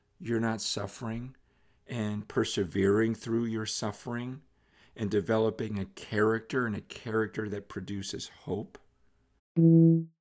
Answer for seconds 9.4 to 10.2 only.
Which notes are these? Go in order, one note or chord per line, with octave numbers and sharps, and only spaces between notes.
E3